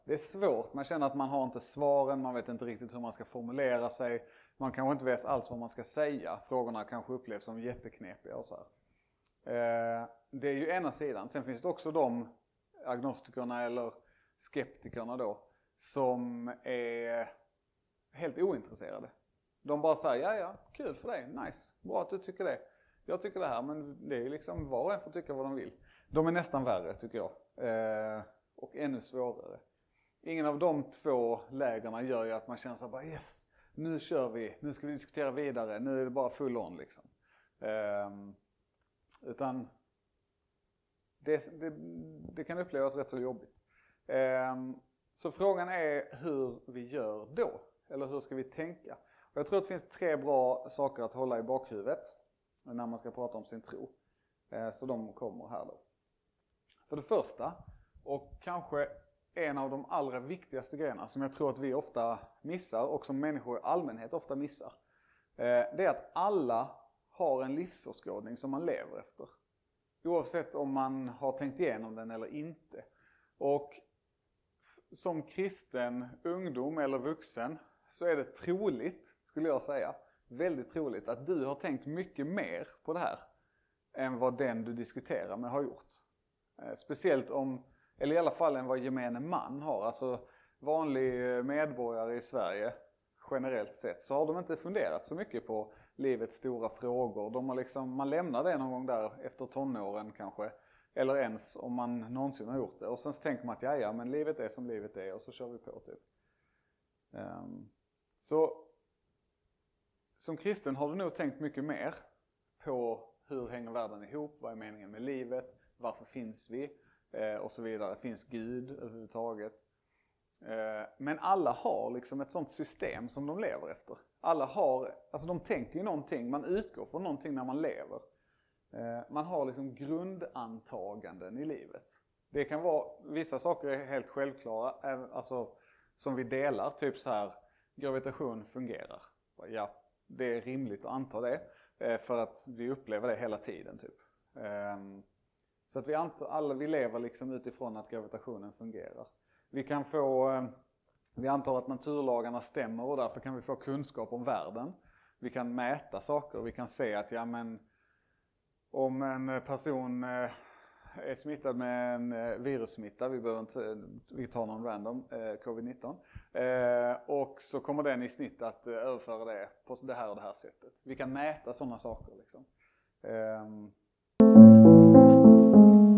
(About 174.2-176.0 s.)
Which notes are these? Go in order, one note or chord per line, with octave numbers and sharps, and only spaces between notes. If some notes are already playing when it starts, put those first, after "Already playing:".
Already playing: A3 C4
A2
E3
C4
A3
G#3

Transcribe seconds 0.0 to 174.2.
Det är svårt, man känner att man har inte svaren, man vet inte riktigt hur man ska formulera sig. Man kanske inte vet alls vad man ska säga. Frågorna kanske upplevs som jätteknepiga och så här. Eh, det är ju ena sidan. Sen finns det också de agnostikerna eller skeptikerna då som är helt ointresserade. De bara säger, ja ja, kul för dig, nice, bra att du tycker det. Jag tycker det här, men det är ju liksom, var och en får tycka vad de vill. De är nästan värre tycker jag. Eh, och ännu svårare. Ingen av de två lägren gör ju att man känner såhär, bara yes, nu kör vi, nu ska vi diskutera vidare, nu är det bara full on liksom. Eh, utan det, det, det, kan upplevas rätt så jobbigt. Eh, så frågan är hur vi gör då, eller hur ska vi tänka? Och jag tror att det finns tre bra saker att hålla i bakhuvudet när man ska prata om sin tro. Eh, så de kommer här då. För det första, och kanske en av de allra viktigaste grejerna som jag tror att vi ofta missar och som människor i allmänhet ofta missar. Eh, det är att alla har en livsåskådning som man lever efter. Oavsett om man har tänkt igenom den eller inte. Och som kristen ungdom eller vuxen så är det troligt, skulle jag säga, väldigt troligt att du har tänkt mycket mer på det här än vad den du diskuterar med har gjort. Eh, speciellt om, eller i alla fall än vad gemene man har. Alltså vanlig eh, medborgare i Sverige generellt sett så har de inte funderat så mycket på livets stora frågor. De har liksom, man lämnar det någon gång där efter tonåren kanske. Eller ens om man någonsin har gjort det. Och sen så tänker man att ja, ja men livet är som livet är och så kör vi på typ. Um, så som kristen har du nog tänkt mycket mer på hur hänger världen ihop, vad är meningen med livet, varför finns vi? eh, och så vidare. Finns Gud överhuvudtaget? Eh, men alla har liksom ett sånt system som de lever efter. Alla har, alltså de tänker ju någonting, man utgår från någonting när man lever. Eh, man har liksom grundantaganden i livet. Det kan vara, vissa saker är helt självklara, eh, alltså som vi delar, typ så här gravitation fungerar. Ja, det är rimligt att anta det. Eh, för att vi upplever det hela tiden typ. Ehm, så att vi, antar, alla, vi lever liksom utifrån att gravitationen fungerar. Vi kan få, eh, vi antar att naturlagarna stämmer och därför kan vi få kunskap om världen. Vi kan mäta saker, vi kan se att ja men om en person eh, är smittad med en eh, virussmitta, vi behöver inte, vi tar någon random, eh, covid-19. Eh, och så kommer den i snitt att eh, överföra det på det här och det här sättet. Vi kan mäta sådana saker liksom. Ehm,